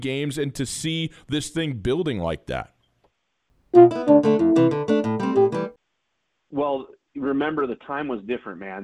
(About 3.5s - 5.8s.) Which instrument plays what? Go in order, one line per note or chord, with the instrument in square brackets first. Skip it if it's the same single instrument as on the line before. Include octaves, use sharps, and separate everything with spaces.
[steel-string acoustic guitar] B2 [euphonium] F4
[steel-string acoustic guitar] B3 E4
[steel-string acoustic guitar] D2 [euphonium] D4
[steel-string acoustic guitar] D3 A3 D4
[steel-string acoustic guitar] F2 [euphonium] E4
[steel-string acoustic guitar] C3 E3
D3
A3 D4
A2
G3 C4
[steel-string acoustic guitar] A2 [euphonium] G4
[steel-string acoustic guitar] E3 G3